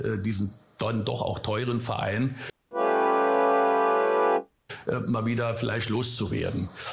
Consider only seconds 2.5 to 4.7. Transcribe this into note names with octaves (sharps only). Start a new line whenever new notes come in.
G3 A3 C#4 F4 G4 B4